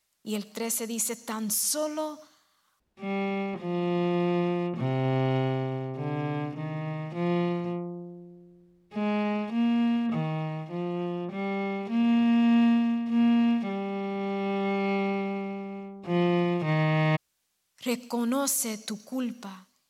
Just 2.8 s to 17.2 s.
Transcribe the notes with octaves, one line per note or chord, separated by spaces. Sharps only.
G3
F3
C3
D3
D#3
F3
G#3
A#3
D#3
F3
G3
A#3
A#3
G3
F3
D#3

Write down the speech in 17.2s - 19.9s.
reconoce tu culpa